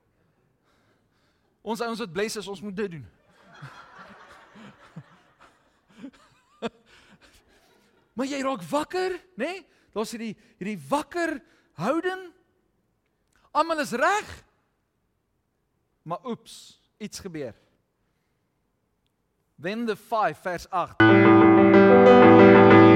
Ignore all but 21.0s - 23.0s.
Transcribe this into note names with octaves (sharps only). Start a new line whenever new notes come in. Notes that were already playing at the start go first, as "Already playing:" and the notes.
Already playing: A2 F#6
G3
A2
A2
G3
G3
B3
B3
A2
G3
A2
A2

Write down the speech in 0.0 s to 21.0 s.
Ons ons wat bless is ons moet dit doen. Maar jy raak wakker, né? Nee? Daar's hierdie hierdie wakker houding. Almal is reg. Maar oeps, iets gebeur. Then the five verse 8.